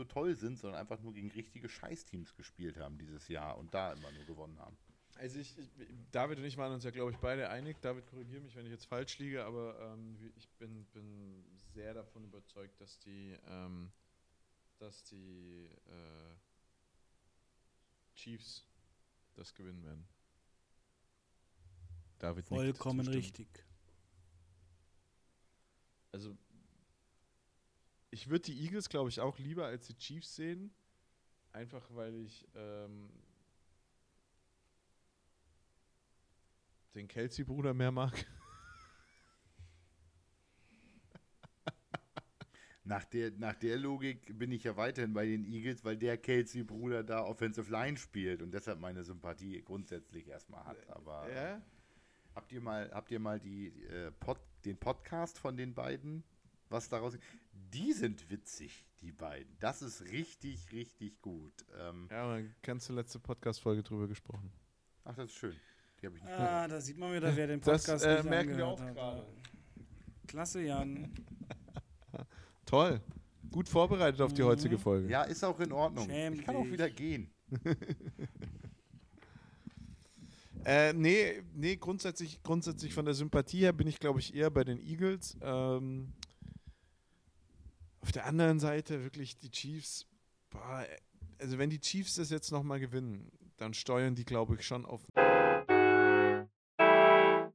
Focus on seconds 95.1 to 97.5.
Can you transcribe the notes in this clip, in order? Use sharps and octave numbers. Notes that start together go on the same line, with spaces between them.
D#2 C#3 F3 C4 G#4 B4
G#2 F#4
E3 G3 A3 E4 G4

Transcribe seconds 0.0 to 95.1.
toll sind, sondern einfach nur gegen richtige Scheißteams gespielt haben dieses Jahr und da immer nur gewonnen haben. Also ich, ich, David und ich waren uns ja, glaube ich, beide einig. David, korrigiere mich, wenn ich jetzt falsch liege, aber ähm, ich bin, bin sehr davon überzeugt, dass die, ähm, dass die äh, Chiefs das gewinnen werden. David Vollkommen richtig. Also ich würde die Eagles, glaube ich, auch lieber als die Chiefs sehen. Einfach weil ich ähm, den Kelsey-Bruder mehr mag. Nach der, nach der Logik bin ich ja weiterhin bei den Eagles, weil der Kelsey-Bruder da Offensive Line spielt und deshalb meine Sympathie grundsätzlich erstmal hat. Aber ja? habt ihr mal, habt ihr mal die, äh, Pod, den Podcast von den beiden? Was daraus. Die sind witzig, die beiden. Das ist richtig, richtig gut. Ähm, ja, aber ganz zur letzte Podcast-Folge drüber gesprochen. Ach, das ist schön. Die ich nicht ah, da sieht man wieder, wer den Podcast das, äh, merken wir auch gerade. Klasse, Jan. Toll. Gut vorbereitet auf die mhm. heutige Folge. Ja, ist auch in Ordnung. Schäm ich kann auch wieder gehen. äh, nee, nee grundsätzlich, grundsätzlich von der Sympathie her bin ich, glaube ich, eher bei den Eagles. Ähm, auf der anderen Seite wirklich die Chiefs, boah, also wenn die Chiefs das jetzt nochmal gewinnen, dann steuern die, glaube ich, schon auf